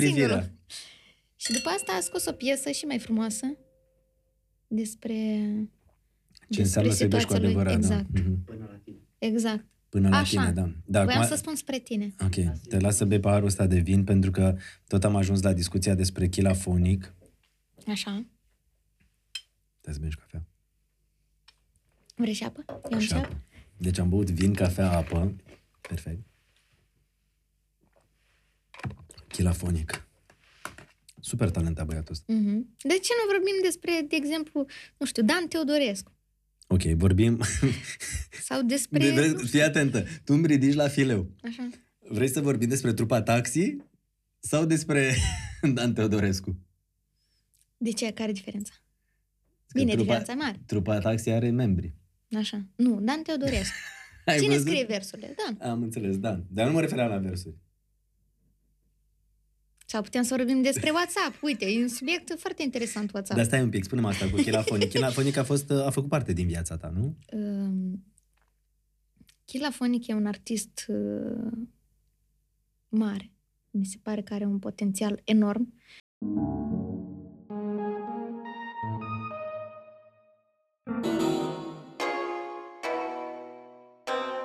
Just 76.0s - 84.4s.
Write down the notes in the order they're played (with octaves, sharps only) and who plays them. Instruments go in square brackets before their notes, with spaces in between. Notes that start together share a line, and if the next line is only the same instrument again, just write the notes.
[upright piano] G#2
D2
F#2
[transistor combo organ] G#3
G#4
A#3
A#5
A2
D#6
D#5
[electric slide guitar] A3 A#3 C4
[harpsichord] D3 F#3 [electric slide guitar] E4 F#4
[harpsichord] D#3 G#3 C4
[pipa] F4 G#4 C#5
B2 E4 F#4
B2 C4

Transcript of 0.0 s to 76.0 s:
privirea. singurul. Și după asta a scos o piesă și mai frumoasă despre Ce înseamnă să iubești cu situația lui. adevărat, Exact, da. Mhm. exact. Până la Așa. tine, da. da Voiam acum- să spun spre tine. Ok, te las să bei paharul ăsta de vin pentru că tot am ajuns la discuția despre chilafonic. Așa. Te să bei și cafea. Vrei și apă? Eu Așa. încep? Deci am băut vin, cafea, apă. Perfect. Chilafonic. Super talentat băiatul ăsta. Mhm. De ce nu vorbim despre, de exemplu, nu știu, Dan Teodorescu? Ok, vorbim... Sau despre... De, nu vrei, știu, fii atentă, tu îmi ridici la fileu. Așa. Vrei să vorbim despre trupa Taxi sau despre Dan Teodorescu? De ce? Care e diferența? Că Bine, trupa, diferența e mare. Trupa Taxi are membri. Așa. Nu, Dan Teodorescu. Ai Cine văzut? scrie versurile? Dan. Am înțeles, Dan. Dar nu mă refeream la versuri. Sau putem să vorbim despre WhatsApp. Uite, e un subiect foarte interesant WhatsApp. Dar stai un pic, spune-mă asta cu Chilafonic. Chilafonic a, fost, a făcut parte din viața ta, nu? Um, Chilafonic e un artist uh, mare. Mi se pare că are un potențial enorm.